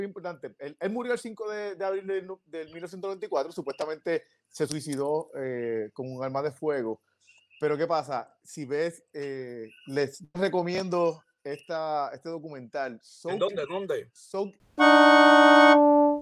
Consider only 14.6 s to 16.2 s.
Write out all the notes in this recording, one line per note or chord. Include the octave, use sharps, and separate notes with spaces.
D4 D#4 F#5 C#6